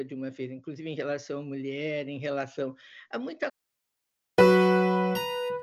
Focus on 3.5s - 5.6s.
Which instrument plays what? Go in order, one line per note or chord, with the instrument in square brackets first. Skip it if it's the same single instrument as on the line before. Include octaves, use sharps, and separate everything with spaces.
[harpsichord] F#3 [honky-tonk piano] B4
[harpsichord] A#5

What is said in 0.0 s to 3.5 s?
Dilma fez, inclusive em relação à mulher, em relação a muita